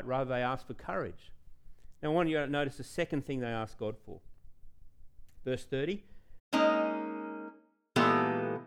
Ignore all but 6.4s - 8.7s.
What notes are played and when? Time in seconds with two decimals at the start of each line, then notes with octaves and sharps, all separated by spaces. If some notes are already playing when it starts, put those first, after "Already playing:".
6.53 G#3 A#3 C#4 D#4
7.96 A#2 E3 G#3 B3 G4 A4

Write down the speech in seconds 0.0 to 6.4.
Rather, they asked for courage. Now, I want you to notice the second thing they asked God for. Verse 30